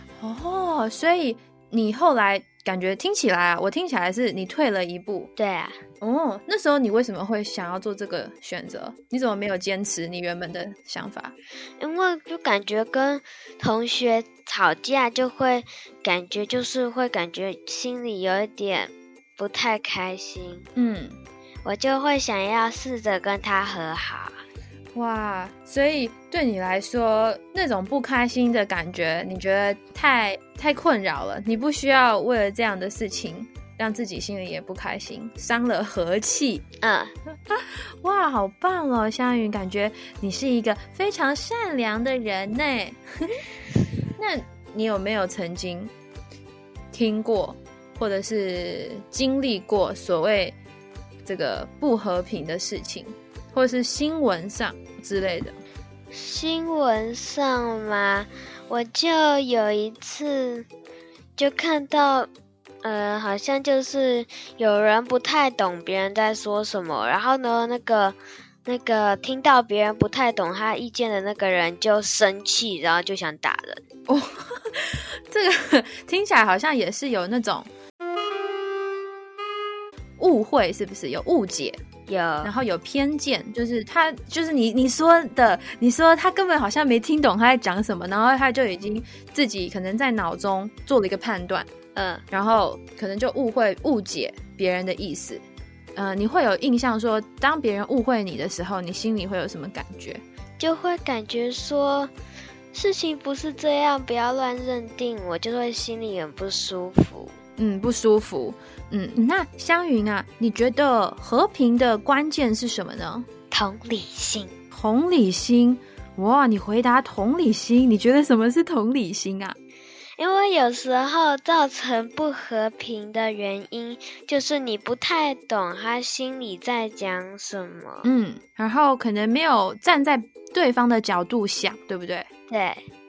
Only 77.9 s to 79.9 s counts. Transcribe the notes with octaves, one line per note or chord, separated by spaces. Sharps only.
F4
G#4
G4
G#4